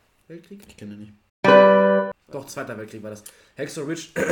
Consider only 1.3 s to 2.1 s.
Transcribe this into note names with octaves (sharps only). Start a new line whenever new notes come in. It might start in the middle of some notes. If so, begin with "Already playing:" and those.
G3 B4